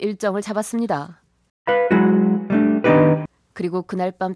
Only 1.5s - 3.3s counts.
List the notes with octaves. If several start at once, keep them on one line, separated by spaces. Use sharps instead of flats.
B4 F5 B5
F#3 G#3 E4 F#4
G3 A3 D4
D#3 B3 D4 D#4 G4 B4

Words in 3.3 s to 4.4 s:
그리고 그날 밤